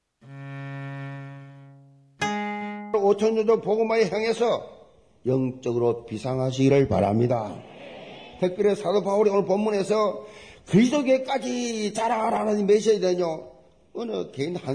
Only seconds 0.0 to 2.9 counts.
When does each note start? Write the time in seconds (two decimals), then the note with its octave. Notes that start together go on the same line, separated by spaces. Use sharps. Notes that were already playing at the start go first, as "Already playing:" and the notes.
0.26 C#3
2.21 G#3 G#4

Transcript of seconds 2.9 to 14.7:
5천 년도 복음화에 향해서 영적으로 비상하시기를 바랍니다. 특별히 사도 바울이 오늘 본문에서 그리스도교까지 자라라는 메시지는요, 어느 개인 한